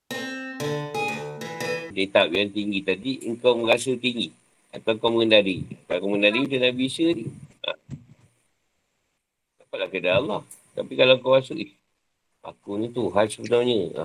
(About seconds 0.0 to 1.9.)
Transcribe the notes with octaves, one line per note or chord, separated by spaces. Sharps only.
C4
D3
G#4
D2
E3
E3